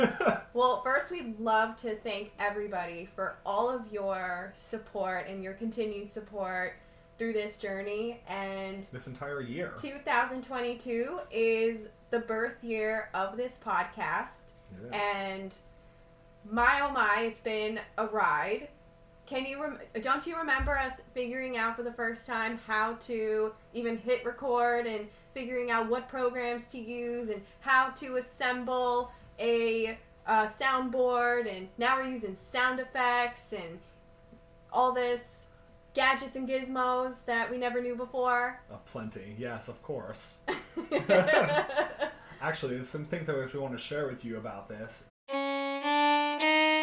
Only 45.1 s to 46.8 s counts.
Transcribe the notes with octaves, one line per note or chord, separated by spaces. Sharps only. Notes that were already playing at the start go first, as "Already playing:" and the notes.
C#4
D4
D#4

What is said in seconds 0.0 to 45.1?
well, first, we'd love to thank everybody for all of your support and your continued support through this journey. And this entire year. 2022 is the birth year of this podcast. It is. And my oh my, it's been a ride. Can you rem- don't you remember us figuring out for the first time how to even hit record and figuring out what programs to use and how to assemble a uh, soundboard and now we're using sound effects and all this gadgets and gizmos that we never knew before. Of plenty. Yes, of course. Actually, there's some things that we actually want to share with you about this.